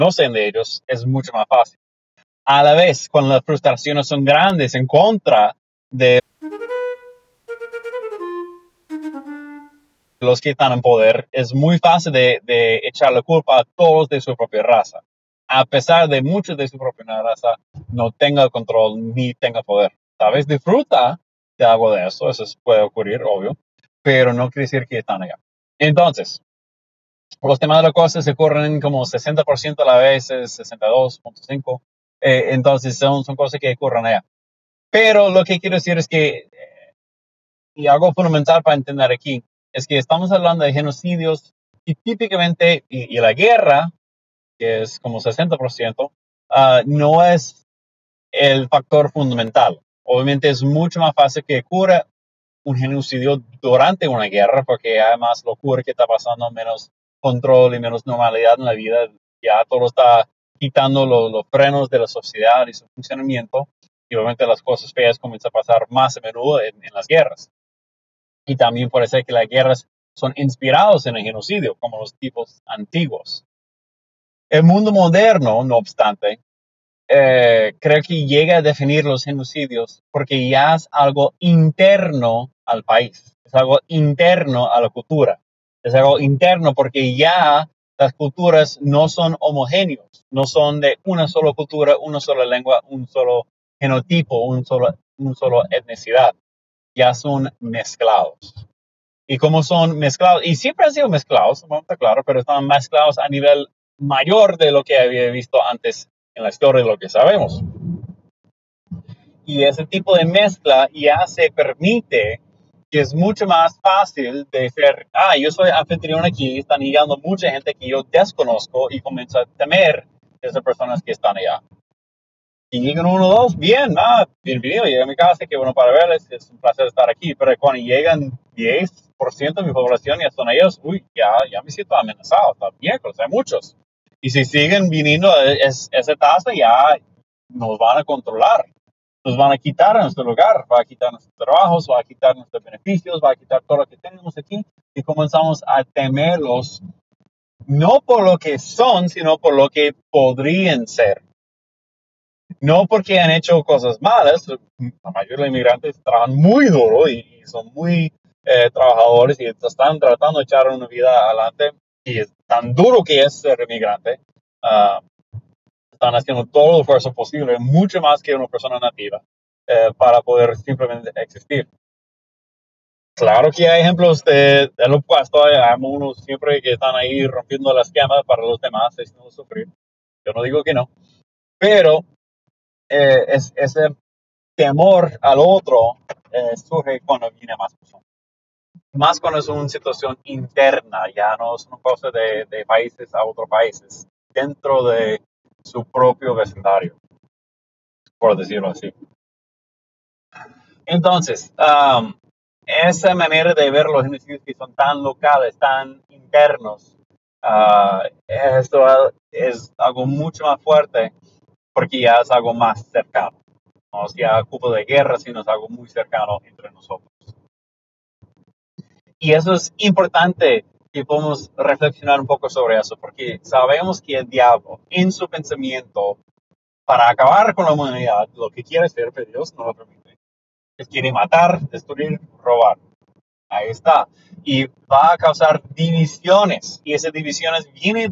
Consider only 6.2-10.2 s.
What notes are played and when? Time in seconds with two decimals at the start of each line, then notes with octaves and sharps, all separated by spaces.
6.42 D#4
6.51 G#4
6.60 A#4
6.68 B4
7.48 A#4
7.60 A#4
7.72 A#4
7.84 A#4
7.92 B4
8.02 A4
8.10 G#4
8.19 F4
8.90 D#4
9.02 D#4
9.13 C#4
9.26 D4